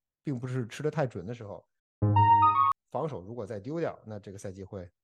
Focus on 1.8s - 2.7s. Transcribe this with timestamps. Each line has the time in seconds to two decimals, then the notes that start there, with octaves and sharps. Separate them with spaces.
2.02 G#2
2.16 A#5
2.42 D#6
2.55 C#6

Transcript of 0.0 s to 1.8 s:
并不是吃的太准的时候，